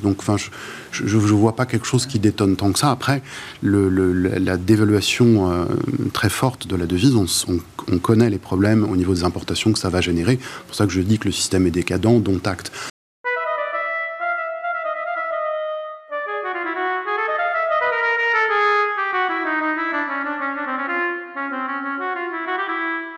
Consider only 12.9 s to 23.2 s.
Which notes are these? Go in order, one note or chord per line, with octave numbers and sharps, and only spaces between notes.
B4
E5
D#5
D5
E5
F5
E5
F5
E5
D#5
E5
F5
E5
D#5
D5
G#4
F#4
F4
E4
F#4
G#4
A4
D#5
F5
E5
D#5
B4
A#4
A#4
A#4
A4
G#4
G4
F#4
E4
D#4
D#4
E4
D4
C#4
D4
C#4
D4
C4
C#4
F4
C#4
C4
C#4
C#4
F#4
F4
E4
F#4
G4
E4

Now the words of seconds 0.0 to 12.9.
Donc, enfin, je ne vois pas quelque chose qui détonne tant que ça. Après, le, la dévaluation euh, très forte de la devise, on, on, connaît les problèmes au niveau des importations que ça va générer. C'est pour ça que je dis que le système est décadent, dont acte.